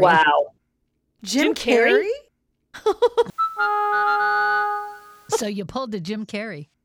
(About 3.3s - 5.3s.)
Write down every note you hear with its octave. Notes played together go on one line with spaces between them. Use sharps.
E6
G#4 F6
F#6
F6
F#6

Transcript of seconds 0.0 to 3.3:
Wow. Jim, Jim Carrey? Carrey?